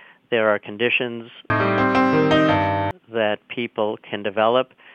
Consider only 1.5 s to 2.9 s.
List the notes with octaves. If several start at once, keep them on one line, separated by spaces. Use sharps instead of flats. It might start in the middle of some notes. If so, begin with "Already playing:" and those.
Already playing: A2 C4 D#4
G3
C4
C4
D#3
D#4
G2